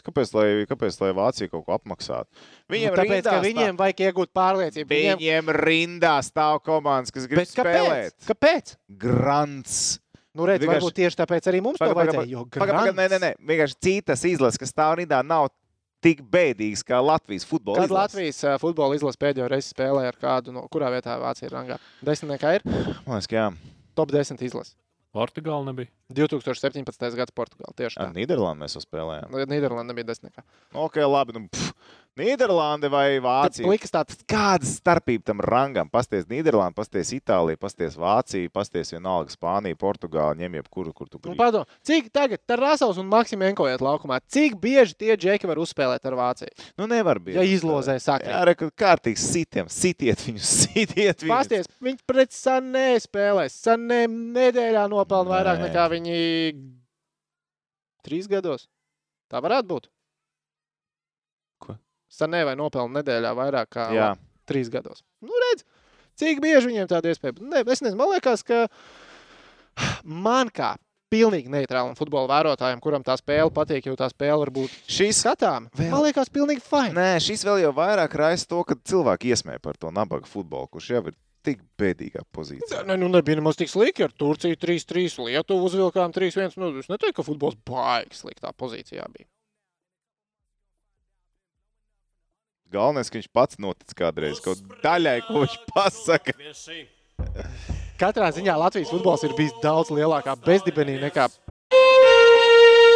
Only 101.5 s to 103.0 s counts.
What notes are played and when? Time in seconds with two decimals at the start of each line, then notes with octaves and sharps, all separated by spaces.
101.72 C5
102.05 A#4
102.37 A#4